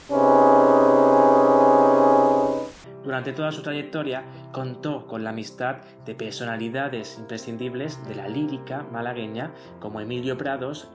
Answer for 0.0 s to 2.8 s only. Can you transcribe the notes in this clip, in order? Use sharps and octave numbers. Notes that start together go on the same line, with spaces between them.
C3 C#4 D#4 G#4 B4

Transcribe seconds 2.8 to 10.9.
Durante toda su trayectoria contó con la amistad de personalidades imprescindibles de la lírica malagueña como Emilio Prados